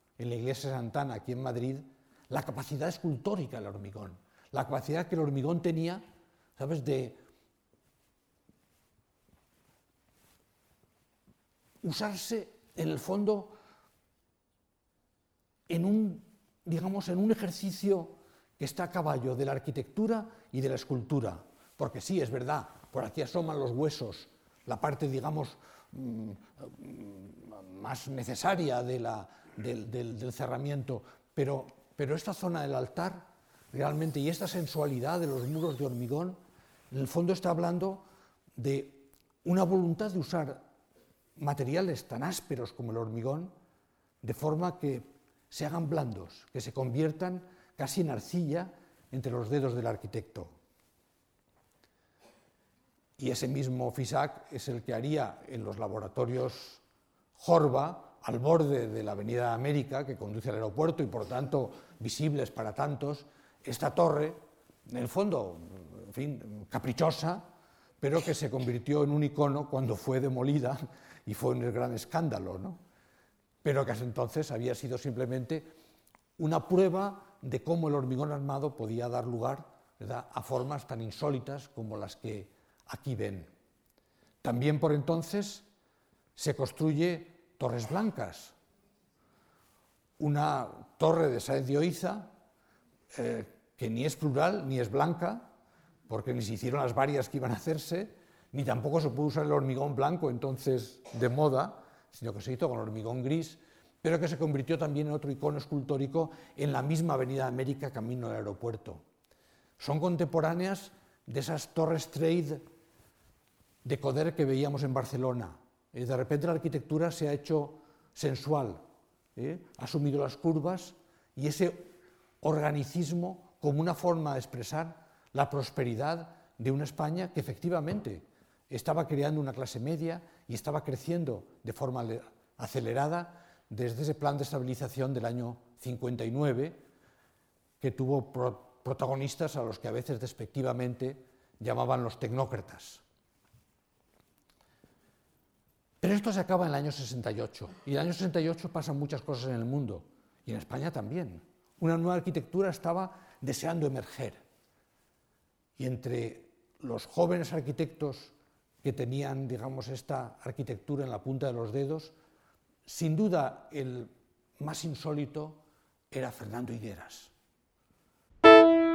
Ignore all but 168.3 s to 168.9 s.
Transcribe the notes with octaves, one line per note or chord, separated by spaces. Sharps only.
E4 A4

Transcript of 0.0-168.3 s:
en la iglesia de Santana, aquí en Madrid, la capacidad escultórica del hormigón, la capacidad que el hormigón tenía, ¿sabes?, de usarse en el fondo, en un, digamos, en un ejercicio que está a caballo de la arquitectura y de la escultura. Porque sí, es verdad, por aquí asoman los huesos, la parte, digamos, más necesaria del, cerramiento, pero, pero esta zona del altar, realmente, y esta sensualidad de los muros de hormigón, en el fondo está hablando de una voluntad de usar materiales tan ásperos como el hormigón, de forma que se hagan blandos, que se conviertan casi en arcilla entre los dedos del arquitecto. Y ese mismo FISAC es el que haría en los laboratorios Jorba, al borde de la Avenida América, que conduce al aeropuerto y por tanto visibles para tantos, esta torre, en el fondo, en fin, caprichosa, pero que se convirtió en un icono cuando fue demolida y fue un gran escándalo, ¿no? pero que hasta entonces había sido simplemente una prueba de cómo el hormigón armado podía dar lugar a formas tan insólitas como las que aquí ven. También por entonces se construye Torres Blancas, una torre de Saez de Oiza, eh, que ni es plural ni es blanca, porque ni se hicieron las varias que iban a hacerse, ni tampoco se puede usar el hormigón blanco entonces de moda, sino que se hizo con hormigón gris, pero que se convirtió también en otro icono escultórico en la misma Avenida América, camino del aeropuerto. Son contemporáneas de esas torres trade de Coder que veíamos en Barcelona. Y de repente la arquitectura se ha hecho sensual, ¿eh? ha asumido las curvas y ese organicismo como una forma de expresar la prosperidad de una España que efectivamente estaba creando una clase media y estaba creciendo de forma acelerada desde ese plan de estabilización del año 59 que tuvo protagonistas a los que a veces despectivamente llamaban los tecnócratas. Pero esto se acaba en el año 68 y en el año 68 pasan muchas cosas en el mundo y en España también. Una nueva arquitectura estaba deseando emerger y entre los jóvenes arquitectos que tenían, digamos, esta arquitectura en la punta de los dedos, sin duda el más insólito era Fernando Higueras.